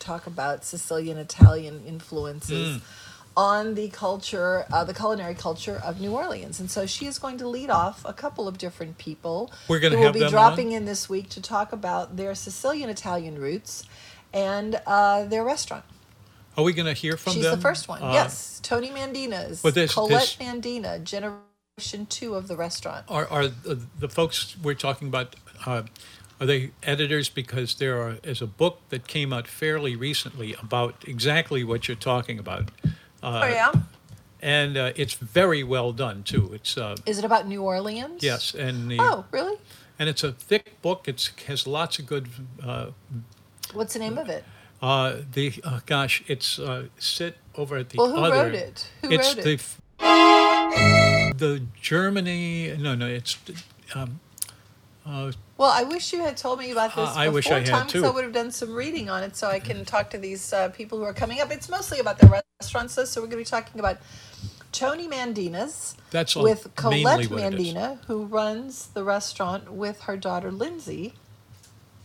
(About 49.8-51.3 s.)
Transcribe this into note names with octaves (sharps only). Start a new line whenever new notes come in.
E4 G#4 E5 F5 C6
G#1 E5 C7 C#7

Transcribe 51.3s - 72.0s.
the Germany, no, no, it's, um, uh, Well, I wish you had told me about this Uh, I before wish I had time, too. I would have done some reading on it so I can talk to these uh, people who are coming up. It's mostly about the restaurants, though, so we're going to be talking about Tony Mandina's That's with Colette what it is. Mandina, who runs the restaurant with her daughter Lindsay.